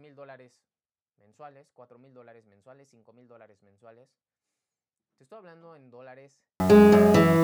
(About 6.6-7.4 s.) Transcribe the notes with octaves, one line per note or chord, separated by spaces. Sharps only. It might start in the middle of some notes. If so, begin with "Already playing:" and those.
Already playing: F#2
G#3
F#2
E3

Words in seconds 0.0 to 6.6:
mil dólares mensuales, 4 mil dólares mensuales, 5 mil dólares mensuales. Te estoy hablando en dólares